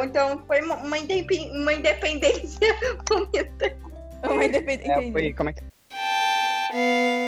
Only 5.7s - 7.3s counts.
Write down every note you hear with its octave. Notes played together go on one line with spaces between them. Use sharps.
G5 A5
B3 F5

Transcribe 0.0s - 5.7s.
Então foi uma, uma indepen- uma independência bonita. Uma independente. É, foi, como é que é?